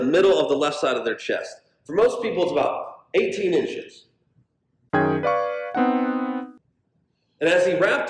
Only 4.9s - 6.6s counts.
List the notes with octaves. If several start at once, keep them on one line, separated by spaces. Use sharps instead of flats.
F#2 D#3 C#4 G#4 G5 G#6
B4 D5 F5 C#6
B3 C4 D#4 F#5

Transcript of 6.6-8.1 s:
And as he wrapped